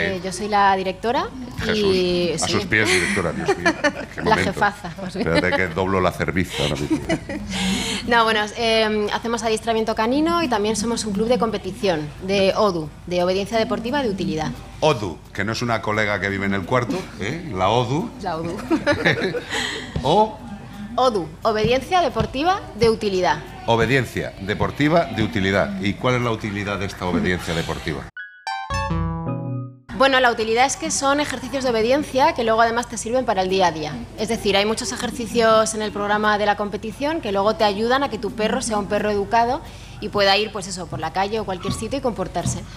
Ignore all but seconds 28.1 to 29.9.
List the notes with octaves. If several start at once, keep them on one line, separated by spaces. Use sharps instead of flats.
F#6 G#6
G5 A5 C6
B1 F#2 C#5 A5
E3
B2 C#4 D#6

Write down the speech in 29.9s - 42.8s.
Bueno, la utilidad es que son ejercicios de obediencia que luego además te sirven para el día a día. Es decir, hay muchos ejercicios en el programa de la competición que luego te ayudan a que tu perro sea un perro educado y pueda ir, pues eso, por la calle o cualquier sitio y comportarse.